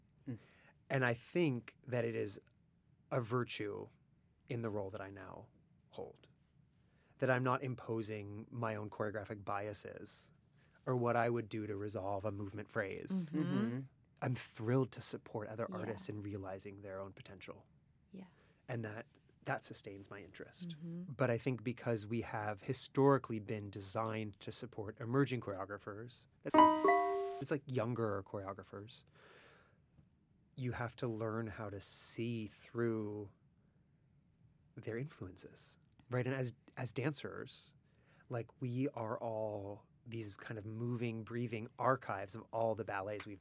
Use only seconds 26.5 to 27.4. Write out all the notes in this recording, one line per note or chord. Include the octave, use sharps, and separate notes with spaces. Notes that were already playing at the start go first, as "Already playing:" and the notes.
D#4 B5
G4 F5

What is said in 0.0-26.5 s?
Mm. And I think that it is a virtue in the role that I now hold. That I'm not imposing my own choreographic biases or what I would do to resolve a movement phrase. Mhm. Mm-hmm. I'm thrilled to support other Yeah. artists in realizing their own potential. Yeah. And that that sustains my interest. hmm But I think because we have historically been designed to support emerging choreographers, that